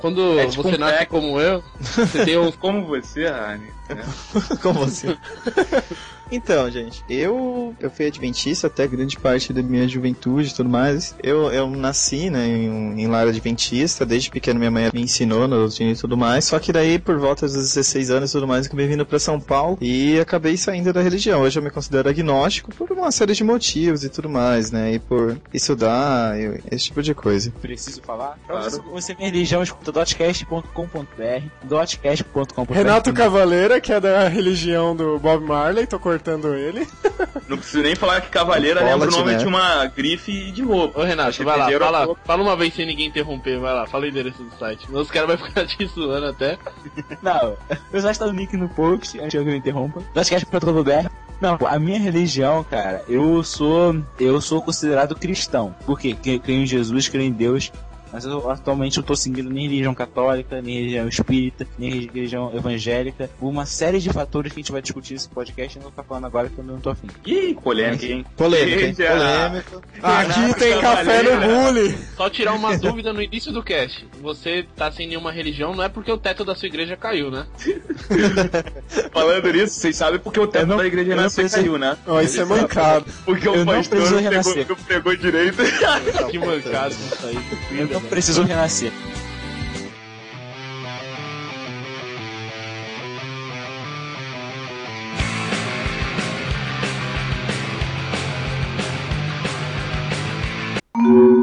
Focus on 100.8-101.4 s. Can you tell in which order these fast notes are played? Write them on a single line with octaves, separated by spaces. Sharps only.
A#3 B3 F#4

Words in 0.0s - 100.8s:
Quando É tipo você um nasce pack. como eu, você tem um Como você, Rani? né? Com você. Então, gente, eu eu fui adventista até grande parte da minha juventude e tudo mais. Eu, eu nasci, né, em, em lar adventista, desde pequeno minha mãe me ensinou na doutrina e tudo mais. Só que daí, por volta dos 16 anos e tudo mais, eu acabei vindo pra São Paulo e acabei saindo da religião. Hoje eu me considero agnóstico por uma série de motivos e tudo mais, né, e por estudar, e esse tipo de coisa. Preciso falar? Claro. você, minha religião, escuta dotcast.com.br, dotcast.com.br. Renato Cavaleira, que é da religião do Bob Marley, tô cortando ele. Não preciso nem falar que Cavaleira lembra o nome neve. de uma grife de roupa. Ô Renato, vai lá, fala, fala uma vez sem ninguém interromper, vai lá, fala o endereço do site. Senão os caras vão ficar te zoando até. Não, eu já está no link no post, antes que eu me interrompa. Dotcast.com.br. Não, a minha religião, cara, eu sou eu sou considerado cristão. Por quê? Que- Creio em Jesus, creio em Deus. Mas eu, atualmente eu tô seguindo nem religião católica, nem religião espírita, nem religião evangélica. Uma série de fatores que a gente vai discutir nesse podcast. Eu não tô falando agora porque eu não tô afim. Ih, polêmica, hein? Polêmica, hein? Eita. Polêmica. Aqui tem café no bule. Só tirar uma dúvida no início do cast. Você tá sem nenhuma religião, não é porque o teto da sua igreja caiu, né? Falando nisso, vocês sabem porque o teto não- da igreja não preciso- caiu, né? Isso é mancado. Porque Eu o pastor não pegou direito. Que mancado isso aí. Eu não